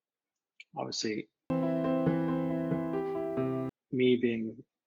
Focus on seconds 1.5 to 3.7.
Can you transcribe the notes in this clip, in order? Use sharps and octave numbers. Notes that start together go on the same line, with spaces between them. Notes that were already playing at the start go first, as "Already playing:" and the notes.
Already playing: E3 C4
E4
C4
E3
C4
E4
E3
G4
E4
C3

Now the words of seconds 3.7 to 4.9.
me being